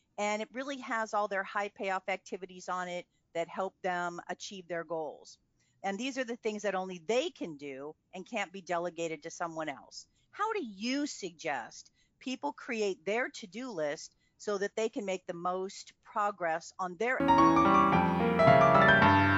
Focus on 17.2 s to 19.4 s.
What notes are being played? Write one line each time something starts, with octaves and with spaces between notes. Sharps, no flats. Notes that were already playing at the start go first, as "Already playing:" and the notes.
Already playing: E2 C#4
A#5
E3 C#6
D6
G3
D6
F2 G5
A#3
E5
C#3 F5
D6
G3 E6
A6
G6
G2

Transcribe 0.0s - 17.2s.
And it really has all their high payoff activities on it that help them achieve their goals. And these are the things that only they can do and can't be delegated to someone else. How do you suggest people create their to-do list so that they can make the most progress on their